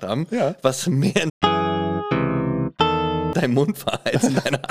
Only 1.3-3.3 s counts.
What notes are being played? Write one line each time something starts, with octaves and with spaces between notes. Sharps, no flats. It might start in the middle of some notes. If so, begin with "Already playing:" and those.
F#2 E3 G#4
C#2 C3 E3
E2 D#3 A4